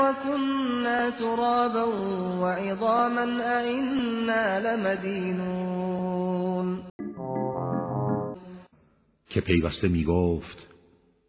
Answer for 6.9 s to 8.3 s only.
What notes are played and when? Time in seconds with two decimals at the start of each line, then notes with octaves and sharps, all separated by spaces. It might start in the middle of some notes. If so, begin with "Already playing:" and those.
6.99 G#3 D4 F4
7.17 C3 F3
7.35 G#3 D4 F4
7.53 F2 C3
7.71 F3 G#3 B3 D4
7.89 G#2 C3
8.07 F3 G#3 B3 D4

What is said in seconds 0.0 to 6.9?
وكنا ترابا وعظاما ائنا لمدینون